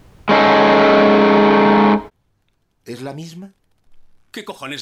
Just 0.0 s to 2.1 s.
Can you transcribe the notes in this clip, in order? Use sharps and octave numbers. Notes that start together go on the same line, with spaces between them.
G#3 C#4 D#4 G#4 A4